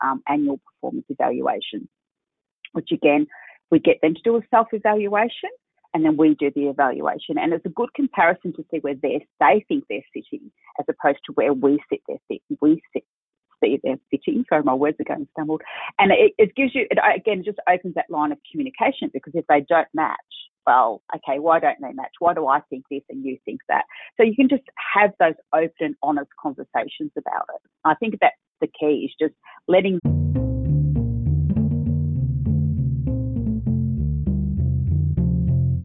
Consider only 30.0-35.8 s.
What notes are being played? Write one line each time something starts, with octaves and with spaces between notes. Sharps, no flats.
F2 D3 A#3
C2 A#2 C4
D2 D3
C2 A#2 A#3
E2 D3
G3
F2 D3 A3
A#3
F2 D3 A#3
D2 C3
F2 D3 A3
D2 C3
C2 A#2 C4
C2 A#2 A#3
A3
F2 C3 A3
D2 D3
D2 D3 G3
E2 C3
F2 D3
D2 C3 F3
F2 C3